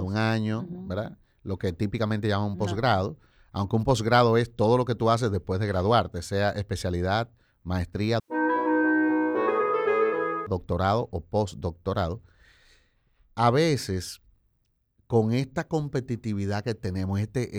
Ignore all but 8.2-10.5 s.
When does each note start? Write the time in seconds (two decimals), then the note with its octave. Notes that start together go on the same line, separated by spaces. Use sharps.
8.30 B2 D#4
8.48 E4
8.56 B2
8.65 D#4
8.83 B2
9.08 B2
9.34 A2 F#4
9.47 G#4
9.60 E3 G#4
9.73 A4
9.86 A2 G#4
9.99 A4
10.11 E3 G#4